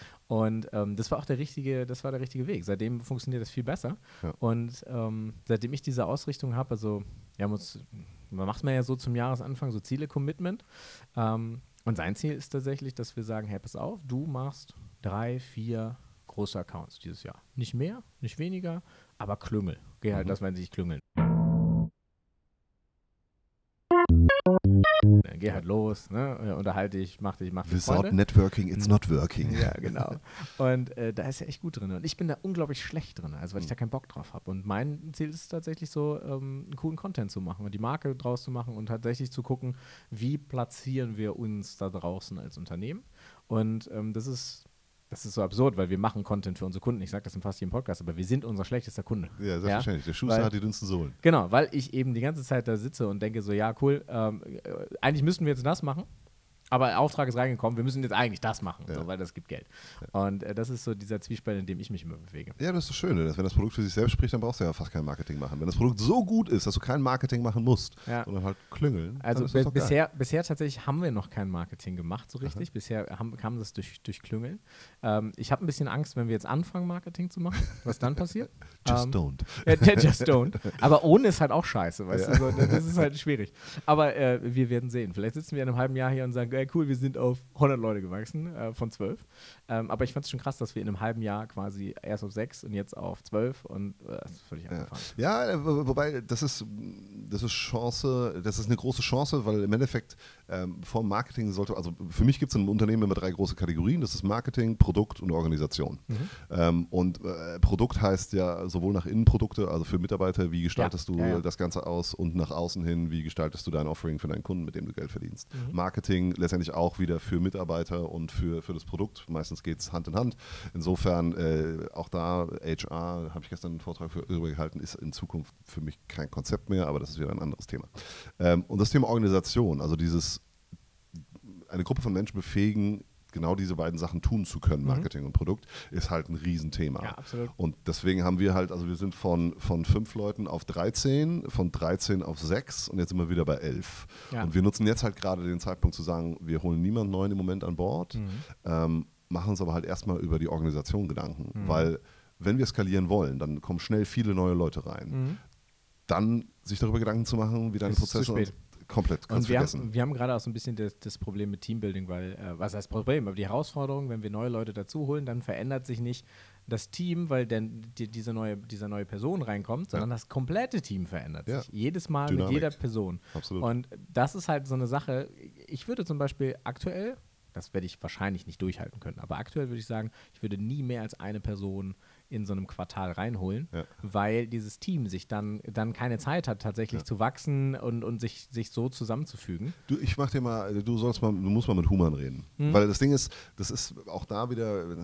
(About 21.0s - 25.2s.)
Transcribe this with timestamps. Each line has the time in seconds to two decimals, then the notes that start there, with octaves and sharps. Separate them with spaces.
21.17 E1 A1 E3 A#3
23.91 F4
24.09 E2
24.29 C#5
24.46 F#3
24.64 G2
24.84 D#5
25.03 G#2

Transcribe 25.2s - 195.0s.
Ne? Geh halt los, ne? Ja, unterhalte dich, mach dich, mach dich Without Freunde. networking, it's not working. Ja, genau. Und äh, da ist er echt gut drin. Und ich bin da unglaublich schlecht drin, also weil ich da keinen Bock drauf habe. Und mein Ziel ist tatsächlich so, ähm, einen coolen Content zu machen und die Marke draus zu machen und tatsächlich zu gucken, wie platzieren wir uns da draußen als Unternehmen. Und ähm, das ist. Das ist so absurd, weil wir machen Content für unsere Kunden. Ich sage das in fast jedem Podcast, aber wir sind unser schlechtester Kunde. Ja, selbstverständlich. Der Schuster Weil- hat die dünnsten Sohlen. Genau, weil ich eben die ganze Zeit da sitze und denke so, ja, cool, ähm, äh, eigentlich müssten wir jetzt das machen, aber der Auftrag ist reingekommen, wir müssen jetzt eigentlich das machen, Ja. so, weil das gibt Geld. Und äh, das ist so dieser Zwiespalt, in dem ich mich immer bewege. Ja, das ist das Schöne. Dass wenn das Produkt für sich selbst spricht, dann brauchst du ja fast kein Marketing machen. Wenn das Produkt so gut ist, dass du kein Marketing machen musst, Ja. sondern halt klüngeln, Also bisher, bisher tatsächlich haben wir noch kein Marketing gemacht, so richtig. Bisher haben, kam das durch, durch Klüngeln. Ähm, ich habe ein bisschen Angst, wenn wir jetzt anfangen, Marketing zu machen, was dann passiert. Just ähm, don't. Ja, just don't. Aber ohne ist halt auch scheiße, weißt du? So, das ist halt schwierig. Aber äh, wir werden sehen. Vielleicht sitzen wir in einem halben Jahr hier und sagen, ey, cool, wir sind auf 100 Leute gewachsen äh, von 12. Ähm, aber ich fand es schon krass, dass wir in einem halben Jahr quasi erst auf 6 und jetzt auf 12 und äh, das ist völlig Ja, abgefahren. ja äh, wo- wobei, das ist, das ist Chance, das ist eine große Chance, weil im Endeffekt ähm, vom Marketing sollte, also für mich gibt es im Unternehmen immer drei große Kategorien, das ist Marketing, Produkt und Organisation. Mhm. Ähm, und äh, Produkt heißt ja sowohl nach innen Produkte, also für Mitarbeiter, wie gestaltest Ja, du ja, ja. das Ganze aus und nach außen hin, wie gestaltest du dein Offering für deinen Kunden, mit dem du Geld verdienst. Mhm. Marketing letztendlich auch wieder für Mitarbeiter und für, für das Produkt. Meistens geht es Hand in Hand. Insofern äh, auch da HR, habe ich gestern einen Vortrag für, darüber gehalten, ist in Zukunft für mich kein Konzept mehr, aber das ist wieder ein anderes Thema. Ähm, und das Thema Organisation, also dieses eine Gruppe von Menschen befähigen, genau diese beiden Sachen tun zu können, Marketing und Produkt, ist halt ein Riesenthema. Mhm. Ja, absolut. Und deswegen haben wir halt, also wir sind von, von fünf Leuten auf 13, von 13 auf sechs und jetzt sind wir wieder bei elf. Ja. Und wir nutzen jetzt halt gerade den Zeitpunkt zu sagen, wir holen niemanden neuen im Moment an Bord, Mhm. ähm, machen uns aber halt erstmal über die Organisation Gedanken, Mhm. weil wenn wir skalieren wollen, dann kommen schnell viele neue Leute rein. Mhm. Dann sich darüber Gedanken zu machen, wie deine ist zu Prozesse spät. Komplett, kannst Und wir vergessen. haben, wir haben gerade auch so ein bisschen das, das Problem mit Teambuilding, weil, äh, was heißt Problem, aber die Herausforderung, wenn wir neue Leute dazu holen, dann verändert sich nicht das Team, weil dann die, diese neue, diese neue Person reinkommt, sondern das komplette Team verändert Ja. sich. Jedes Mal Dynamik. mit jeder Person. Absolut. Und das ist halt so eine Sache, ich würde zum Beispiel aktuell, das werde ich wahrscheinlich nicht durchhalten können, aber aktuell würde ich sagen, ich würde nie mehr als eine Person in so einem Quartal reinholen, Ja. weil dieses Team sich dann, dann keine Zeit hat, tatsächlich Ja. zu wachsen und, und sich, sich so zusammenzufügen. Du, ich mach dir mal, du sollst mal, du musst mal mit Human reden. Mhm. Weil das Ding ist, das ist auch da wieder,